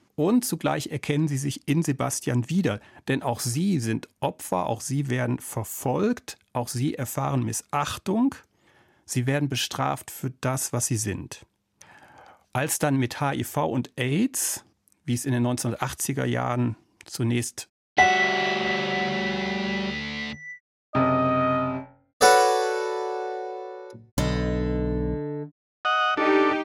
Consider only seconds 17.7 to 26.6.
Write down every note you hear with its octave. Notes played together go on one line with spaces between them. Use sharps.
D2 G3 F#4 E5 F#5 B6
F#1 C3 D#5
F#4 A4 B4 C#5 D5
B1 D3 A4 D#5
D#5 F#5
D4 D#4 G4 A4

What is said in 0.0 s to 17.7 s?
und zugleich erkennen sie sich in Sebastian wieder, denn auch sie sind Opfer, auch sie werden verfolgt, auch sie erfahren Missachtung, sie werden bestraft für das, was sie sind. Als dann mit HIV und AIDS, wie es in den 1980er Jahren zunächst